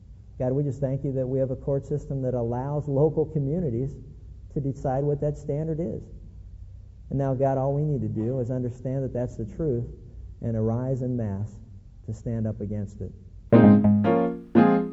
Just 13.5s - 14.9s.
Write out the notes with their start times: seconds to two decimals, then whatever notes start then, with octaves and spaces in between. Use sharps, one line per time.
13.52 A#2 C#3 G#3 C4 D#4
13.64 G#2
13.84 G#2
14.04 F3 A#3 C#4 F4 A#4
14.55 A#2 F3 G#3 C4 F4 G#4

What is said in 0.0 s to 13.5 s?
God, we just thank you that we have a court system that allows local communities to decide what that standard is. And now, God, all we need to do is understand that that's the truth and arise in mass to stand up against it.